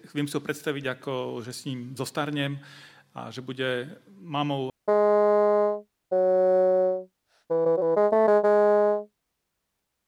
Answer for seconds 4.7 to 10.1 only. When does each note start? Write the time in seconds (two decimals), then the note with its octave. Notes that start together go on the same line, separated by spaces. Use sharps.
4.88 G#3
6.12 F#3
7.50 E3
7.66 E3
7.77 F#3
7.81 E3
7.96 G#3
8.12 A3
8.28 G#3
8.44 G#3